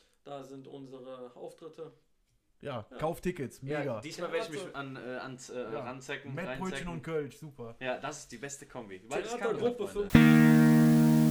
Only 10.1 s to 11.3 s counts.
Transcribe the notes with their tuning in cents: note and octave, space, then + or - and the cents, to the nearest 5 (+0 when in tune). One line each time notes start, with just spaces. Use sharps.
D#3 +0 A#3 +0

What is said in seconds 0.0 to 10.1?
Da sind unsere Auftritte. Ja, kauf Tickets, mega. Ja, diesmal werde ich mich an, äh, ans, äh, Ja. ranzecken. Mettbrötchen und Kölsch, super. Ja, das ist die beste Kombi. Theatergruppe Karneval, Freunde.